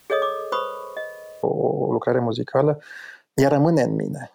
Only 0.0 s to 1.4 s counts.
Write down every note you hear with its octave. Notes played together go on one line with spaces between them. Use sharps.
G#4 A4 C#5 D#5 D#6
D6
B4 C5 B5 C#6 D#6
D#5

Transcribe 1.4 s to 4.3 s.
o lucrare muzicală, ea rămâne în mine.